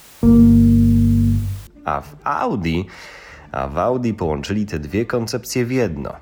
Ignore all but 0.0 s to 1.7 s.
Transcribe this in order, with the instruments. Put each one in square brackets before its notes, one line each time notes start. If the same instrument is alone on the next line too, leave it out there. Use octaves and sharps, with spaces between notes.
[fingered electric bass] G1 [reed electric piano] A#3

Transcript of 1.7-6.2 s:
A w Audi a w Audi połączyli te dwie koncepcje w jedno.